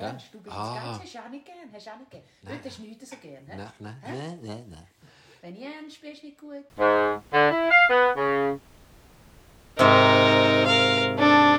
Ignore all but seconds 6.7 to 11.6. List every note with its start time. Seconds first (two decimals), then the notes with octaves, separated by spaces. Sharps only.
6.79 G#2
7.33 D3
7.51 E4
7.70 F5
7.89 B3
8.16 C#3
9.79 G#2 C3 D#4 A#4
10.66 A#4 F5
11.18 D4 A4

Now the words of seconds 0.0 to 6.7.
ernst. Du bist Ah. ah. hast du auch nicht gern, hast du auch nicht gern. Heute hast du nichts so gern. Nein, nein, nein, nein, nein. Wenn ich ernst bin, ist nicht gut.